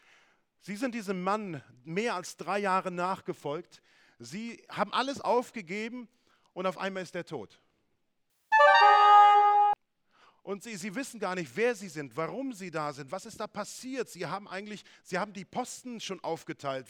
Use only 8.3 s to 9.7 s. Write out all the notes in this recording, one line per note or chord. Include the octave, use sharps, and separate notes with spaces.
A5
D5
G5
A#5
G#4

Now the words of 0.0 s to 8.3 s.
Sie sind diesem Mann mehr als drei Jahre nachgefolgt. Sie haben alles aufgegeben und auf einmal ist er tot.